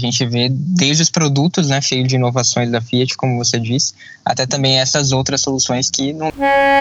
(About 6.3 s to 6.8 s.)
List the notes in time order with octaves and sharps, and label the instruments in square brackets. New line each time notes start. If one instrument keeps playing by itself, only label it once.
[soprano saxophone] C#4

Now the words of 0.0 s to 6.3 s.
gente vê desde os produtos, né, cheio de inovações da Fiat, como você disse, até também essas outras soluções que não